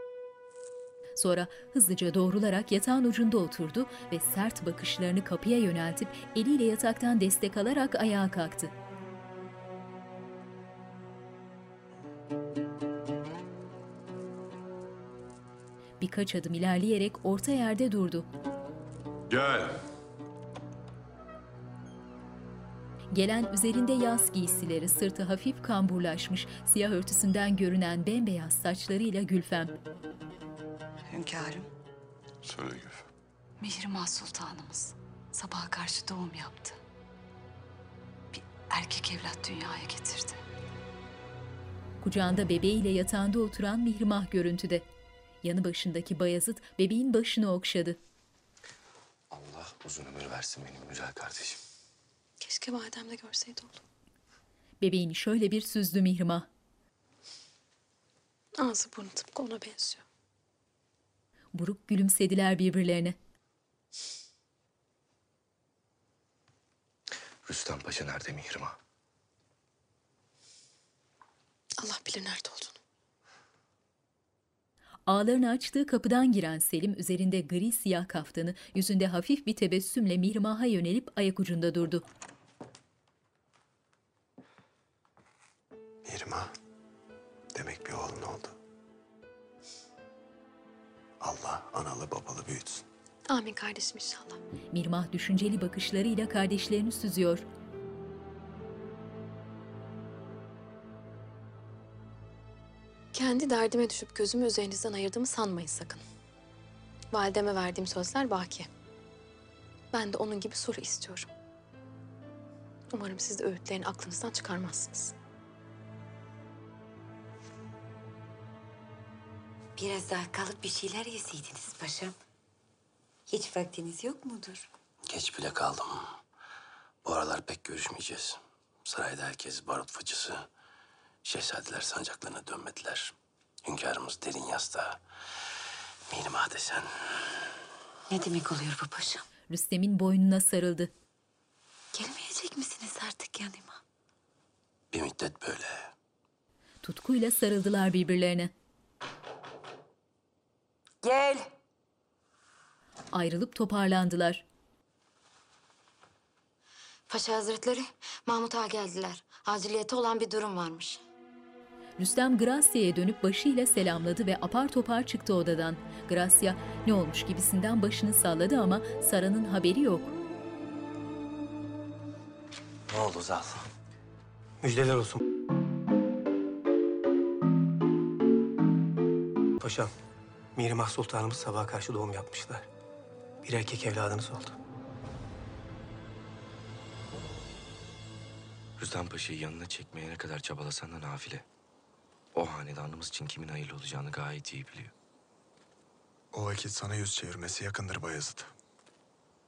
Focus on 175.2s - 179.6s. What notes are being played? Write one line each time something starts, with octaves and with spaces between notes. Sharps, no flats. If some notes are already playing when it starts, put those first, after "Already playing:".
Already playing: B3 D4 F#4 B4
D3 F#3 B3 E4
G#3 B3 D#4 G#4 C5
D4 G4 B4 D5
D4 F4 A4 C#5
C#4 F4 G#4 C#5
E3 G#3 C4
B3 D4 F4 G#4
A#3 C#4 F#4 A4
E3 G#3 C4 D#4
C4 F4 A4
A3 C#4 F4